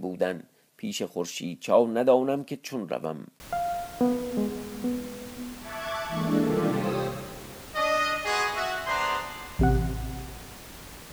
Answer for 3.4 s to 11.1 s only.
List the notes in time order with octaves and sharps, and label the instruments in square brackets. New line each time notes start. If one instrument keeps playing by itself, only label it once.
[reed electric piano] F5
B3
G#3
B3
[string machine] E5 A5 C#6 D6 F#6 G#6
E3 G#3 A#3 D4 A4
C3 D#3 G3 F4 G4 A4
G4 C5 C#5 D#6 E6
[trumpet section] D4 D#5
G#3 B3 F#4 G#4
F#4 E5
B3 D4 G#4 C5 A#5 C6
[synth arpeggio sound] A1 C3 F#5